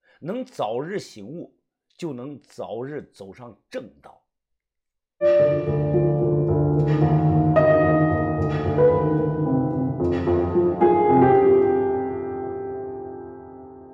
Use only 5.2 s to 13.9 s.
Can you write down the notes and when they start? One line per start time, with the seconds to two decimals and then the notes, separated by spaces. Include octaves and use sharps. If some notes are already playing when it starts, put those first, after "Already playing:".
Already playing: F3 D5
5.39 D3
5.67 D2
5.93 F3
6.21 D3
6.48 D2
6.75 D#3
7.02 D#2
7.29 D#2
7.56 D#3 D#5
7.84 D#2
8.10 D#2
8.38 D2
8.65 D2
8.78 B4
8.91 D#3
9.19 D#3
9.46 C3
9.73 C3
10.00 F2
10.27 F2
10.55 F3
10.81 F3 G#4
11.09 C3
11.21 G4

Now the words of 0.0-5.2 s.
能早日醒悟，就能早日走上正道。